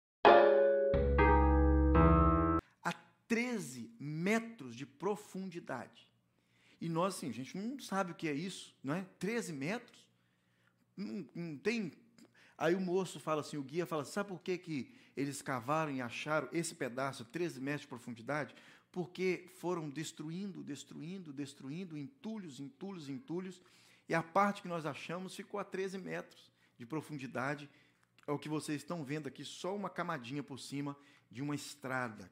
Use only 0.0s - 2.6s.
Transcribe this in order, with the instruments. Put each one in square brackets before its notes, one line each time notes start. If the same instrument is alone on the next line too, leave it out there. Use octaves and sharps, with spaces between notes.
[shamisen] G#3 F4 D5 [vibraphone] G4 G#4 C#5 [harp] F#6
[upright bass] C#2 [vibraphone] B4
[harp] D#4 G4 G#4
[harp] E2 [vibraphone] E6